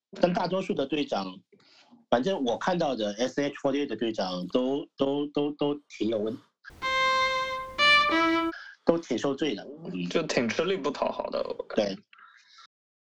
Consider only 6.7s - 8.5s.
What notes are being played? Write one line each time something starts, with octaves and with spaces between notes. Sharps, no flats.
C5
D5
E4